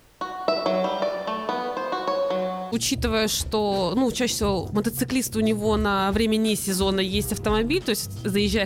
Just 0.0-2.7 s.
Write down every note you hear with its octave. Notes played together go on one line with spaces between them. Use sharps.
F#4
E5
F#3
G3
D5
A3
B3
C5
F#4
C#5
F#3